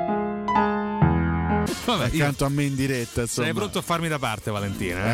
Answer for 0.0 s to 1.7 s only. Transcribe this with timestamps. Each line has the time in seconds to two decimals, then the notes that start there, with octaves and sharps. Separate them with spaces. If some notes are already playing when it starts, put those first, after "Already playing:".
Already playing: F3 E5 F5 G#5
0.08 G#3
0.48 B5
0.55 G#3 A5
1.02 E2
1.50 G#3